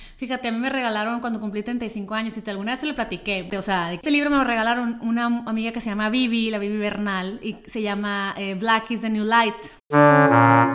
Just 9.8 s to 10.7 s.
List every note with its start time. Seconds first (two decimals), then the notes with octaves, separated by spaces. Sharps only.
9.92 D3 D4
10.11 C#4
10.29 A#2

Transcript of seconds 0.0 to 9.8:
fíjate, a mí me regalaron cuando cumplí 35 años y te, alguna vez te lo platiqué. O sea, este libro me lo regalaron una amiga que se llama Vivi, la Vivi Bernal, y se llama eh, Black is the New Light.